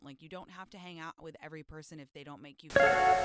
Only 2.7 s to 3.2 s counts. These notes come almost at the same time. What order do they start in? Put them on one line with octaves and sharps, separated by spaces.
C#5 F5 A4 F#5 F#4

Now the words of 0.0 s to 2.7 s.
Like, you don't have to hang out with every person if they don't make you